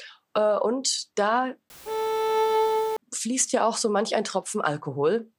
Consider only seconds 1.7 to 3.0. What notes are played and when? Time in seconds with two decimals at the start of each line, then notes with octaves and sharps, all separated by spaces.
1.87 A4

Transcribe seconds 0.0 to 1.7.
Äh, und da